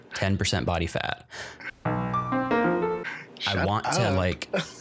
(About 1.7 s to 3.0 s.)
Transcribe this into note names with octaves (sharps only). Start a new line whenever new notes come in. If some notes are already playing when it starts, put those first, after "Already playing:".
B1
D6
C4
A#3
F3
A4